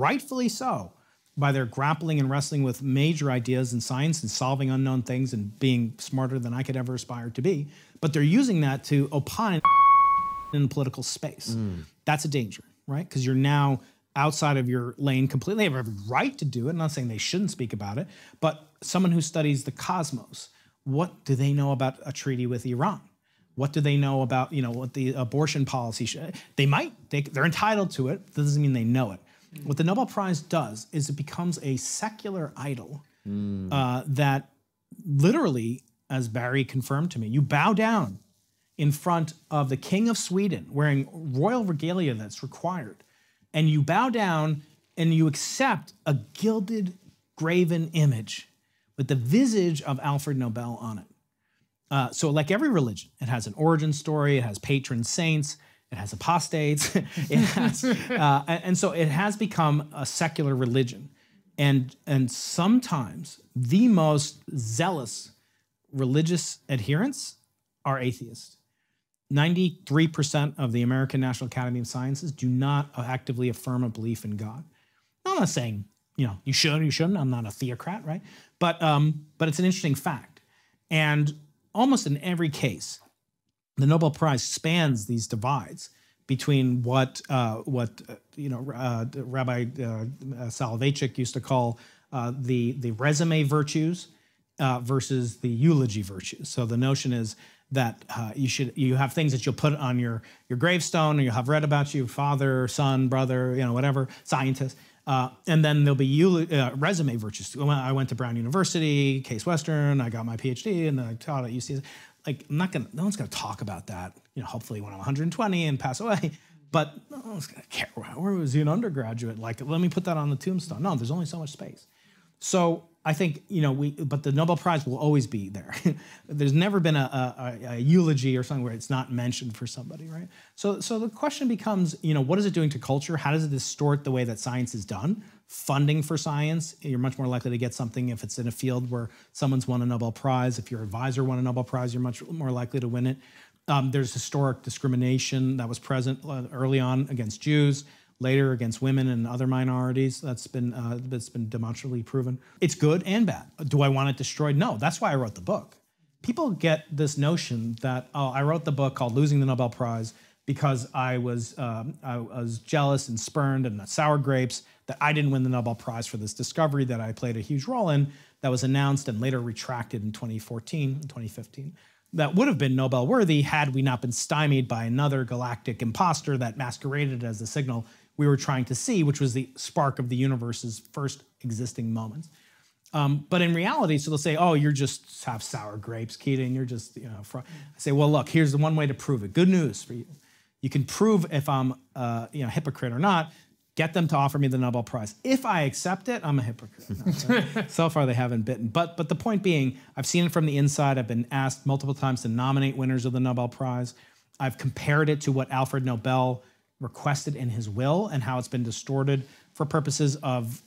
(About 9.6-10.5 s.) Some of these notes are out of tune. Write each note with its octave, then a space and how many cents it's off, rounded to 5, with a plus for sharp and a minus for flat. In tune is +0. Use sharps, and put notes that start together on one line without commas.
C#6 +0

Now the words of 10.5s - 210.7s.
in political space. That's a danger, right? Because you're now outside of your lane completely. They have every right to do it. I'm not saying they shouldn't speak about it, but someone who studies the cosmos, what do they know about a treaty with Iran? What do they know about, you know, what the abortion policy should? They might, they, they're entitled to it. That doesn't mean they know it. What the Nobel Prize does is it becomes a secular idol uh, that literally, as Barry confirmed to me, you bow down in front of the King of Sweden wearing royal regalia that's required. And you bow down and you accept a gilded, graven image with the visage of Alfred Nobel on it. Uh, so, like every religion, it has an origin story, it has patron saints, it has apostates, it has, uh, and so it has become a secular religion. And, and sometimes the most zealous religious adherents are atheists. 93% of the American National Academy of Sciences do not actively affirm a belief in God. I'm not saying, you know, you should or you shouldn't. I'm not a theocrat, right? But, um, but it's an interesting fact. And almost in every case, the Nobel Prize spans these divides between what uh, what uh, you know uh, Rabbi uh, Soloveitchik used to call uh, the the resume virtues uh, versus the eulogy virtues. So the notion is that uh, you should you have things that you'll put on your your gravestone, and you'll have read about you, father, son, brother, you know, whatever, scientist. Uh, and then there'll be eul- uh, resume virtues. I went to Brown University, Case Western. I got my PhD, and then I taught at UC. Like, I'm not gonna. No one's gonna talk about that. You know, hopefully when I'm 120 and pass away. But no one's gonna care. Where was he an undergraduate? Like, let me put that on the tombstone. No, there's only so much space. So I think you know we, but the Nobel Prize will always be there. There's never been a, a, a, eulogy or something where it's not mentioned for somebody, right? So, so the question becomes, you know, what is it doing to culture? How does it distort the way that science is done? Funding for science, you're much more likely to get something if it's in a field where someone's won a Nobel Prize. If your advisor won a Nobel Prize, you're much more likely to win it. Um, there's historic discrimination that was present early on against Jews later against women and other minorities. That's been uh, that's been demonstrably proven. It's good and bad. Do I want it destroyed? No. That's why I wrote the book. People get this notion that oh, I wrote the book called "Losing the Nobel Prize" because I was um, I was jealous and spurned and sour grapes that I didn't win the Nobel Prize for this discovery that I played a huge role in that was announced and later retracted in 2014 and 2015 that would have been Nobel worthy had we not been stymied by another galactic imposter that masqueraded as the signal we were trying to see, which was the spark of the universe's first existing moments. Um, but in reality, so they'll say, "Oh, you're just have sour grapes, Keating. You're just you know." Fr-. I say, "Well, look, here's the one way to prove it. Good news for you. You can prove if I'm uh, you know hypocrite or not. Get them to offer me the Nobel Prize. If I accept it, I'm a hypocrite. No, so, so far, they haven't bitten. But but the point being, I've seen it from the inside. I've been asked multiple times to nominate winners of the Nobel Prize. I've compared it to what Alfred Nobel requested in his will and how it's been distorted for purposes of